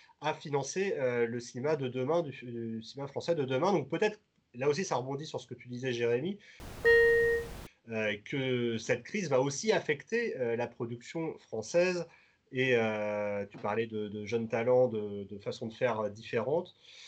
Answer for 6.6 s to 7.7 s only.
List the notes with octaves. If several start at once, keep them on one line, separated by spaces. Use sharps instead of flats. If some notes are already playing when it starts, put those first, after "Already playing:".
A#4 A#6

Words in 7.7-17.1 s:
euh, que cette crise va aussi affecter la production française et tu parlais de, jeunes talents, de, de façons de faire différentes.